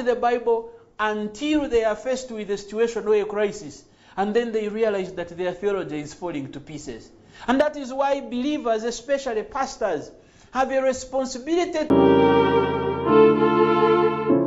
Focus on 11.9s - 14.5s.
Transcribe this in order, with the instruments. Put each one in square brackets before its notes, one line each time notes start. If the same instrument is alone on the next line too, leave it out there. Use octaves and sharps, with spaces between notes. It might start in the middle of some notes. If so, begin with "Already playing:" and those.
Already playing: [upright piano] F2 C#3 G3 C#4 E4 [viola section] G4 A#4
[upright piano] D3 A3 E4 [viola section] F4 A4
[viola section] F4 A4
[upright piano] C#3 F3 C#4 E4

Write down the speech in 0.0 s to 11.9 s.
the Bible until they are faced with a situation or a crisis. And then they realize that their theology is falling to pieces. And that is why believers, especially pastors, have a responsibility